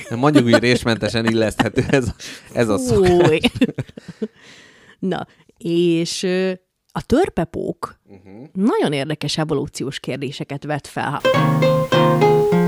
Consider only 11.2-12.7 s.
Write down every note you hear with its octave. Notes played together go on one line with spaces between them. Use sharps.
C5
C3 D#3 A#3 C#5
C5
C3 D#3 A#3 F4 C5
G#4
F3